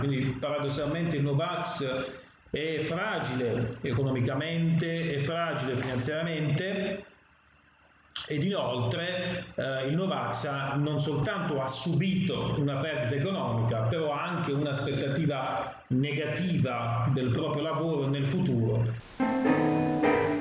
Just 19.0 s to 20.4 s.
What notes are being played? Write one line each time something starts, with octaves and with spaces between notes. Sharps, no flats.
A3 C4
D#3 G#3 B3 C#4 D#4 A4
D4 G#4 A#4 B4 E5 G5